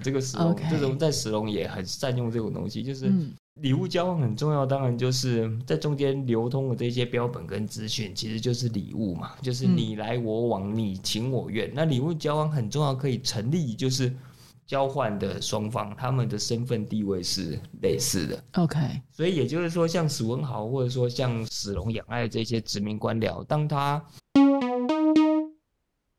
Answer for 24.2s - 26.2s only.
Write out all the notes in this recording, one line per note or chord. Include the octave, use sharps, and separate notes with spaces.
C#4
B3
D#4
D#4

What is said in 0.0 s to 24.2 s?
这个石龙，这种在石龙也很善用这种东西，就是。礼物交换很重要，当然就是在中间流通的这些标本跟资讯，其实就是礼物嘛，就是你来我往，你情我愿。那礼物交换很重要，可以成立，就是交换的双方他们的身份地位是类似的。OK，所以也就是说，像史文豪或者说像史龙、养爱这些殖民官僚，当他